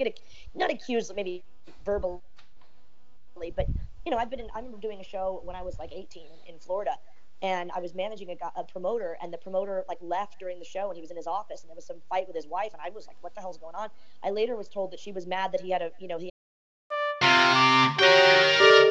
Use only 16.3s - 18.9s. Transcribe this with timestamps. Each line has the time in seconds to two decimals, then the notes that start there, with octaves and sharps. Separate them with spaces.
16.91 D5
17.22 C3 F4
17.55 D6
17.99 F#4 G4 A#4 C#5 G5
18.60 G4 A4 D5 D#5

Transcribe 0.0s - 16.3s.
get not accused maybe verbally but you know i've been in, i remember doing a show when i was like 18 in, in florida and I was managing a, a, promoter, and the promoter like left during the show, and he was in his office, and there was some fight with his wife, and I was like, "What the hell's going on?" I later was told that she was mad that he had a, you know, he